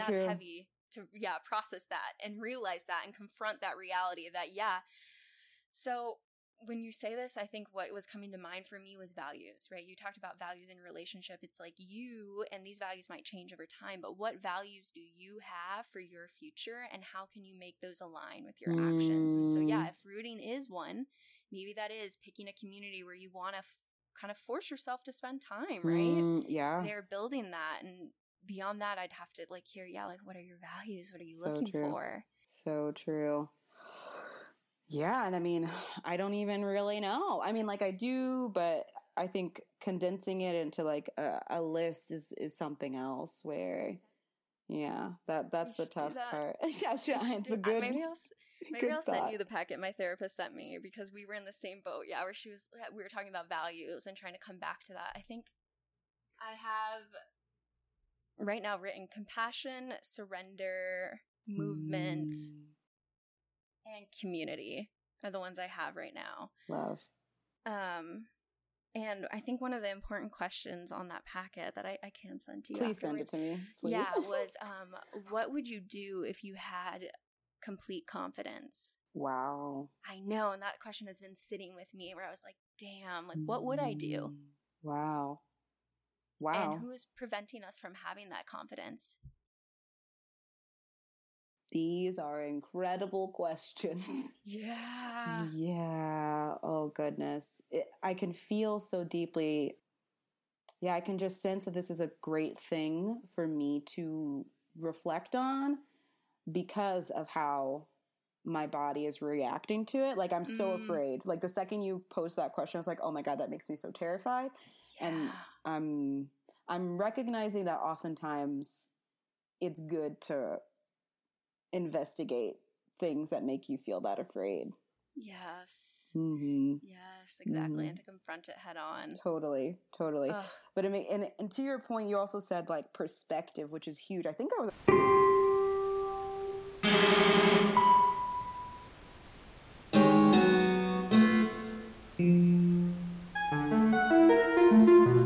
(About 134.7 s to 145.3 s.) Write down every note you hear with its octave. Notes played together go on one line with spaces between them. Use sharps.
G4 C6
G3 G#3
B5
E2 D#3 G#3 G4 C#5
F#3 B3 F#4
A3 B3 F4
F3
G#5
D3
A3
F#5
E4
A#4
F4
A3
F4
B2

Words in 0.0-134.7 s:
that's true. heavy to, yeah, process that and realize that and confront that reality that, yeah. So, when you say this, I think what was coming to mind for me was values, right? You talked about values in relationship. It's like you, and these values might change over time, but what values do you have for your future and how can you make those align with your actions? And so, yeah, Mm. if rooting is one, maybe that is picking a community where you want to f- kind of force yourself to spend time, right? Mm, yeah. They're building that. And beyond that, I'd have to like hear, yeah, like what are your values? What are you So looking true. for? So true. Yeah, and I mean, I don't even really know. I mean, like I do, but I think condensing it into like a, a list is is something else. Where, yeah, that that's the tough that. part. yeah, sure, it's a good. maybe I'll maybe I'll send thought. you the packet my therapist sent me because we were in the same boat. Yeah, where she was we were talking about values and trying to come back to that. I think I have right now written compassion, surrender, movement, Mm, and community are the ones I have right now. love. Um and I think one of the important questions on that packet that I, I can send to you. Please send it to me. Please. Yeah, was um, what would you do if you had complete confidence? wow. I know, and that question has been sitting with me where I was like, damn, like what would I do? Mm, Wow. Wow. And who is preventing us from having that confidence? These are incredible questions. Yeah. Yeah. Oh, goodness. It, I can feel so deeply. Yeah, I can just sense that this is a great thing for me to reflect on because of how my body is reacting to it. Like, I'm so Mm. afraid. Like, the second you posed that question, I was like, oh my God, that makes me so terrified. And. I'm I'm recognizing that oftentimes it's good to investigate things that make you feel that afraid. Yes. Mm-hmm. Yes, exactly. Mhm. And to confront it head on. Totally, totally. Ugh. But I mean, and, and to your point, you also said like perspective, which is huge. I think I was